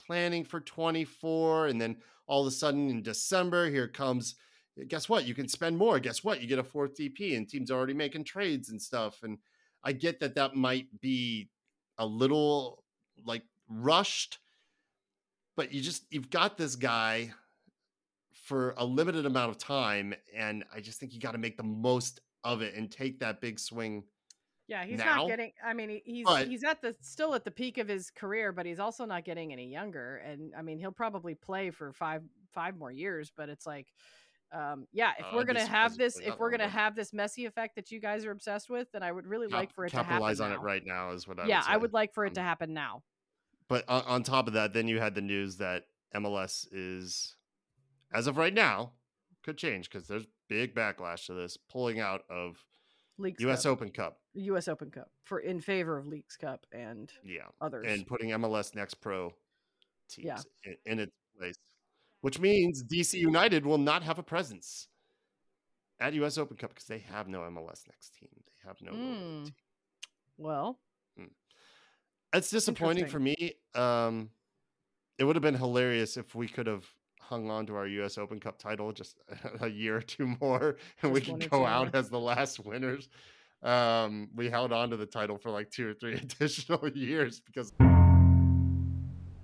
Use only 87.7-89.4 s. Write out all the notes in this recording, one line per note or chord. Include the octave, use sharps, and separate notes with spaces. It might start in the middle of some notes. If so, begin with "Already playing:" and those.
F2 C3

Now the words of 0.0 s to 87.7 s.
planning for 24? And then all of a sudden in December, here comes. Guess what? You can spend more. Guess what? You get a fourth DP, and teams are already making trades and stuff. And I get that that might be a little like rushed, but you just you've got this guy for a limited amount of time, and I just think you got to make the most of it and take that big swing. Yeah, he's now. not getting. I mean, he's But- he's at the still at the peak of his career, but he's also not getting any younger. And I mean, he'll probably play for five five more years. But it's like, um, yeah, if Uh, we're gonna have this, if we're gonna have this Messi effect that you guys are obsessed with, then I would really like for it to capitalize on now. it right now is what I yeah, would I would like for it Um, to happen now. But on, on top of that, then you had the news that MLS is, as of right now, could change because there's big backlash to this, pulling out of Leagues U.S. Cup, Open Cup. U.S. Open Cup for in favor of Leagues Cup and Yeah, others. and putting MLS Next Pro teams Yeah. in, in its place, which means DC United will not have a presence at U.S. Open Cup because they have no MLS Next team. They have no Mm. team. well, It's disappointing for me. Um, it would have been hilarious if we could have hung on to our U.S. Open Cup title just a year or two more, and we Just one could go out as the last winners. Um, we held on to the title for like two or three additional years because